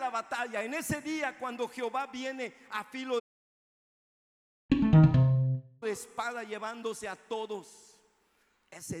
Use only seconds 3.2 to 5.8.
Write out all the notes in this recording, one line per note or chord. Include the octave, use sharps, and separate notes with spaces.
C#4
A3
D#3
C#3
C3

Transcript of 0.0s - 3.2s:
la batalla, en ese día cuando Jehová viene a filo